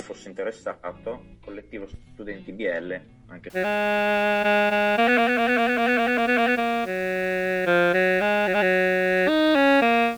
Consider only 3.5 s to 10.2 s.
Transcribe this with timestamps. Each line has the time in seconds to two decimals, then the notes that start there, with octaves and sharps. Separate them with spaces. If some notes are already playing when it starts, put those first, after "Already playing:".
3.55 F#3
3.64 G#3
4.44 G#3
4.71 G#3
4.98 A#3
5.08 B3
5.18 A#3
5.28 B3
5.38 A#3
5.48 B3
5.57 A#3
5.68 B3
5.78 A#3
5.88 B3
5.98 A#3
6.07 B3
6.18 A#3
6.27 B3
6.38 A#3
6.47 B3
6.57 A#3
6.86 F#3
7.66 F3
7.94 F#3
8.21 G#3
8.47 F#3
8.55 G#3
8.62 F#3
9.29 D#4
9.55 C#4
9.82 A#3